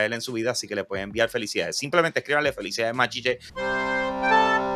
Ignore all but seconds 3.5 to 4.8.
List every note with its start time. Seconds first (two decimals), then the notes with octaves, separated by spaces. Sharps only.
3.56 C3 G3 C5 C6
4.22 G5
4.30 A4 A5